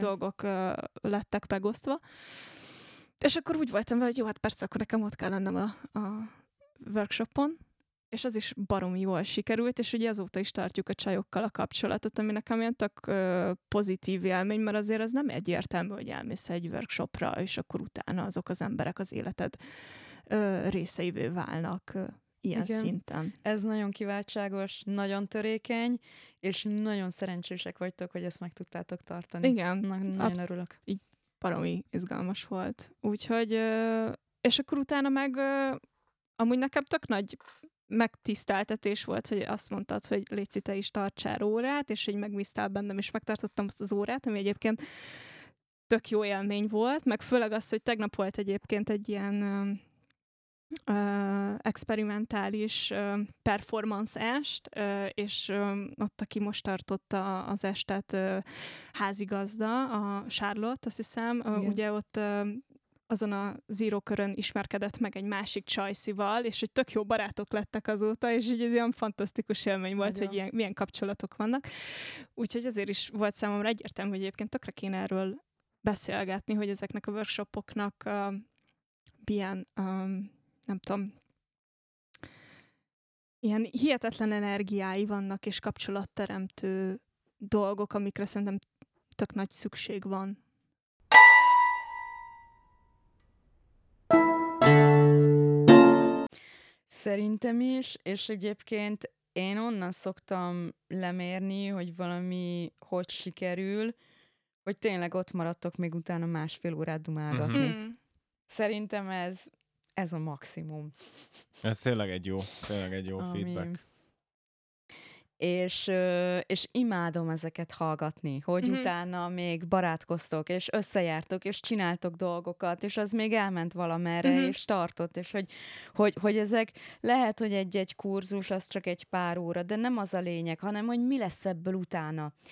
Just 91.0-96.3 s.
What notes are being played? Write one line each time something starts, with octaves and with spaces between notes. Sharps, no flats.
A#5 B5
E4 E5
D3 E5 A5 C#6
A#3 C#4 F4 D#5 A5 A#5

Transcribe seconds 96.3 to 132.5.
Szerintem is, és egyébként én onnan szoktam lemérni, hogy valami hogy sikerül, hogy tényleg ott maradtok még utána másfél órát dumálgatni. Mm-hmm. Szerintem ez, ez a maximum. Ez tényleg egy jó, tényleg egy jó Ami, feedback és, és imádom ezeket hallgatni, hogy mm-hmm. utána még barátkoztok, és összejártok, és csináltok dolgokat, és az még elment valamerre, mm-hmm. és tartott, és hogy, hogy, hogy ezek lehet, hogy egy-egy kurzus, az csak egy pár óra, de nem az a lényeg, hanem hogy mi lesz ebből utána.